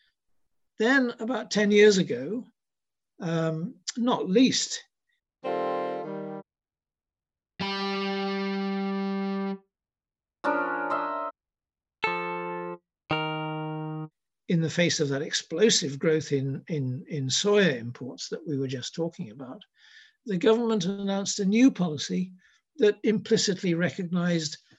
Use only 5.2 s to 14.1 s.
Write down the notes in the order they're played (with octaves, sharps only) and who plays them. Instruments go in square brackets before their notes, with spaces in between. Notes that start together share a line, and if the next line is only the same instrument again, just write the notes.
[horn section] D#3 G3 C4 F4 A4
D#3 G3
[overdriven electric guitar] G3 B5
[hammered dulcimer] F3 C#4 D4 A#4
C5 D#5 E5
[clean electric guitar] F3 A4
D#3 A#4